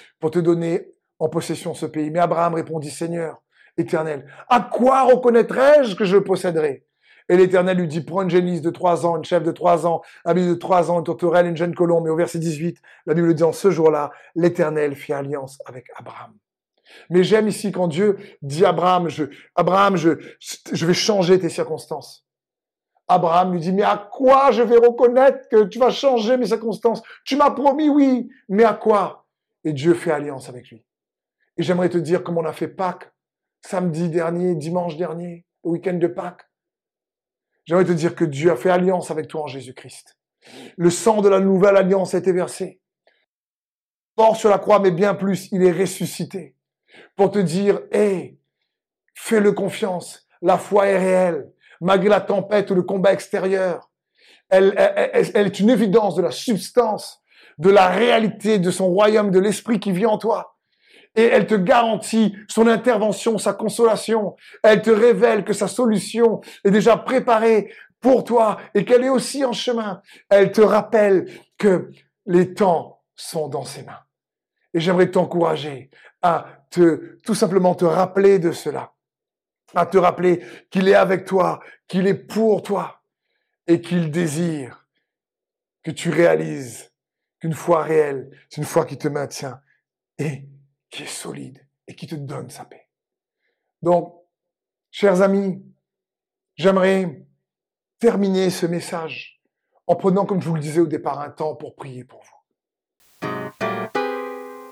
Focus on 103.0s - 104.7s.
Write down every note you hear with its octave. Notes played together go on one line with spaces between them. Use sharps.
G#2 C3 F#3 G#3
A#2 F#3 G3 A3 A#3
C4 G4 G#4 B4 C5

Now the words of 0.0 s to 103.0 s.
pour te donner en possession ce pays. Mais Abraham répondit, Seigneur, Éternel, à quoi reconnaîtrai-je que je posséderai? Et l'Éternel lui dit, prends une génisse de trois ans, une chèvre de trois ans, un de trois ans, une tourterelle, une jeune colombe. Mais au verset 18, la Bible dit, en ce jour-là, l'Éternel fit alliance avec Abraham. Mais j'aime ici quand Dieu dit à Abraham, je, Abraham, je, je vais changer tes circonstances. Abraham lui dit, mais à quoi je vais reconnaître que tu vas changer mes circonstances? Tu m'as promis, oui, mais à quoi? Et Dieu fait alliance avec lui. Et j'aimerais te dire comme on a fait Pâques, samedi dernier, dimanche dernier, le week-end de Pâques. J'aimerais te dire que Dieu a fait alliance avec toi en Jésus-Christ. Le sang de la nouvelle alliance a été versé. Mort sur la croix, mais bien plus, il est ressuscité. Pour te dire, hé, fais-le confiance. La foi est réelle malgré la tempête ou le combat extérieur. Elle, est une évidence de la substance, de la réalité de son royaume, de l'esprit qui vit en toi. Et elle te garantit son intervention, sa consolation. Elle te révèle que sa solution est déjà préparée pour toi et qu'elle est aussi en chemin. Elle te rappelle que les temps sont dans ses mains. Et j'aimerais t'encourager à te, tout simplement te rappeler de cela à te rappeler qu'il est avec toi, qu'il est pour toi et qu'il désire que tu réalises qu'une foi réelle, c'est une foi qui te maintient et qui est solide et qui te donne sa paix. Donc, chers amis, j'aimerais terminer ce message en prenant, comme je vous le disais au départ, un temps pour prier pour vous.